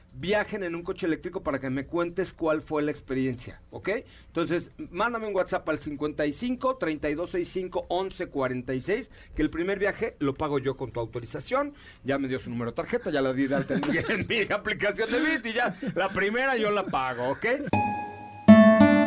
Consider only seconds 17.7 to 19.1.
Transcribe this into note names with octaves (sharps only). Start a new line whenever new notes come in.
G#5
A3
D4